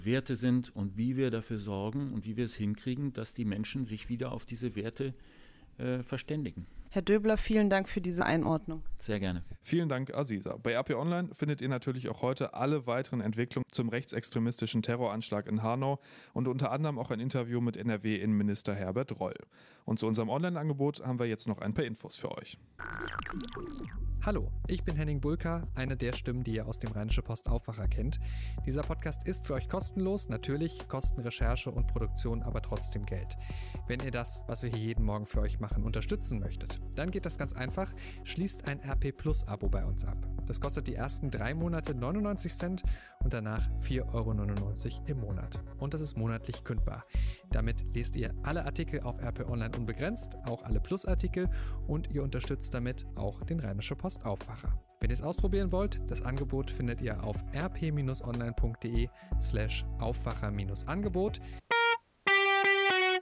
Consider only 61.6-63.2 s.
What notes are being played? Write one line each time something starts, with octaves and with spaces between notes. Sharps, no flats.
A#4
G4
G4
F#4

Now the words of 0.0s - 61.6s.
Werte sind und wie wir dafür sorgen und wie wir es hinkriegen, dass die Menschen sich wieder auf diese Werte äh, verständigen. Herr Döbler, vielen Dank für diese Einordnung. Sehr gerne. Vielen Dank, Aziza. Bei RP Online findet ihr natürlich auch heute alle weiteren Entwicklungen zum rechtsextremistischen Terroranschlag in Hanau und unter anderem auch ein Interview mit NRW-Innenminister Herbert Reul. Und zu unserem Online-Angebot haben wir jetzt noch ein paar Infos für euch. Hallo, ich bin Henning Bulka, eine der Stimmen, die ihr aus dem Rheinische Post Aufwacher kennt. Dieser Podcast ist für euch kostenlos, natürlich kosten Recherche und Produktion aber trotzdem Geld. Wenn ihr das, was wir hier jeden Morgen für euch machen, unterstützen möchtet, dann geht das ganz einfach. Schließt ein RP Plus Abo bei uns ab. Das kostet die ersten drei Monate 99 Cent und danach 4,99 Euro im Monat. Und das ist monatlich kündbar. Damit lest ihr alle Artikel auf RP Online unbegrenzt, auch alle Plus-Artikel und ihr unterstützt damit auch den Rheinische Post Aufwacher. Wenn ihr es ausprobieren wollt, das Angebot findet ihr auf rp-online.de slash Aufwacher-Angebot.